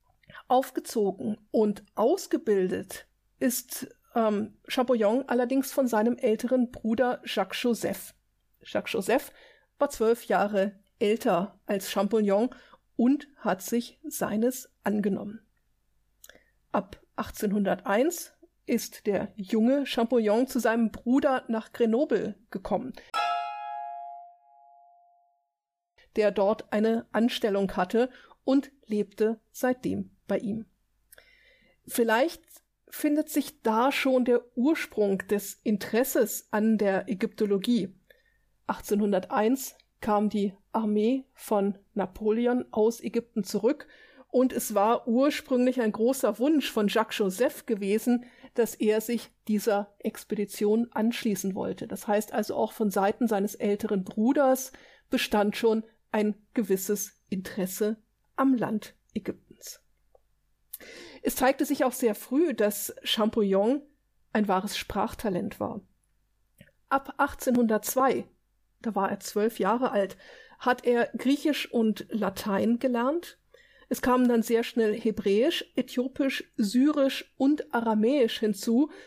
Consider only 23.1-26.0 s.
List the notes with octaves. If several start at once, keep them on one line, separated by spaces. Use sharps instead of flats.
F5 G#5 E6